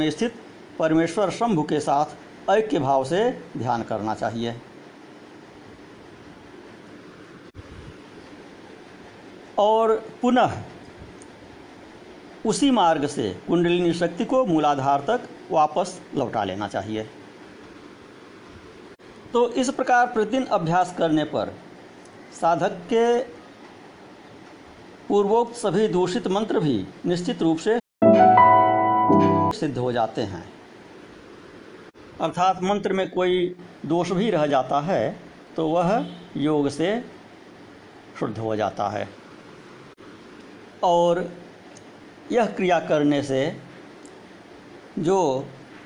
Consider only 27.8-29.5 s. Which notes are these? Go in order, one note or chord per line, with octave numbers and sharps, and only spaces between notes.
A2 G3 E5
F#5
B5
G2 E3 G3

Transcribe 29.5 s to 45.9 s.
सिद्ध हो जाते हैं। अर्थात मंत्र में कोई दोष भी रह जाता है तो वह योग से शुद्ध हो जाता है। और यह क्रिया करने से जो